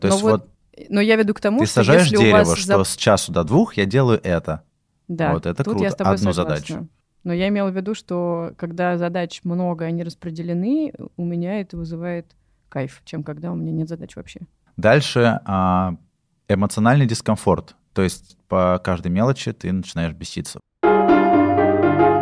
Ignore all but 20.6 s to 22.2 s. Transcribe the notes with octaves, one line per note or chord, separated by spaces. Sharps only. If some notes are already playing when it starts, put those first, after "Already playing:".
G3 F4 G#4
G3 D4 F4
G2 D4 F4
G2 D#4 G4
D3 D4 F4
F4 G#4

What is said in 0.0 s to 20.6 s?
То есть, вот, вот но я веду к тому, Ты что сажаешь если дерево, у вас что с часу до двух я делаю это. Да, вот это тут круто. я с тобой Одну согласна. задачу. Но я имела в виду, что когда задач много, они распределены, у меня это вызывает кайф, чем когда у меня нет задач вообще. Дальше а, эмоциональный дискомфорт. То есть по каждой мелочи ты начинаешь беситься.